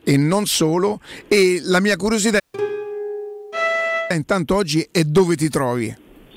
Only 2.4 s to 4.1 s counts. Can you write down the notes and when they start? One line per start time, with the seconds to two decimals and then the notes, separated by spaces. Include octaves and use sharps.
2.54 G4 G#4
3.54 E5